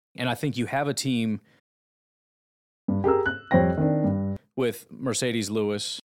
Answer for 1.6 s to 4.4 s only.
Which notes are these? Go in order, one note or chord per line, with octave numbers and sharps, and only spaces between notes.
G2
G4 G#4 A#4 A#5 E6
F#6
F2 G3 C5 C#5 G5 A#6
D#3 C4 D4
G2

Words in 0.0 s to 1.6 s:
And I think you have a team